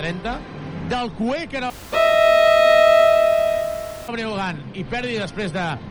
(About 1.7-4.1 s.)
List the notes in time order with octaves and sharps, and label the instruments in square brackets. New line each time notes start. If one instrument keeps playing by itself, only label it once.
[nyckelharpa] D#5 E5